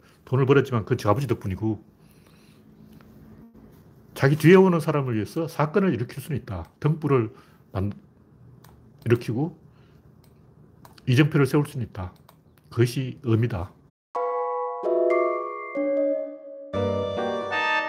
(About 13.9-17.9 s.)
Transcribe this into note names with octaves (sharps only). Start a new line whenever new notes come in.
B4 F5 G#5 B5 C#6
F4 F#4 G#4 B4 D#5 E5
C#6 D6 C7
D4 C#5
D#5
G2 A#3 A#4 B4 D5 D#5
A#3 F#4 G4
D#4 F#5 A5 A#5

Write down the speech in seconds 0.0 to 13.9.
돈을 벌었지만 그건 지 아버지 덕분이고 자기 뒤에 오는 사람을 위해서 사건을 일으킬 수는 있다. 등불을 만, 일으키고 이정표를 세울 수는 있다. 그것이 의미다.